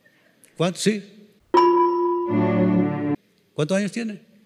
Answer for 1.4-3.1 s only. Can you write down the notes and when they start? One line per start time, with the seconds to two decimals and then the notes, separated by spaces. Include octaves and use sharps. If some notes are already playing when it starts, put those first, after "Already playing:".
1.54 F4 B5
2.27 A2 F#3 D4
2.80 D3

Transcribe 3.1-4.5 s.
¿Cuántos años tiene?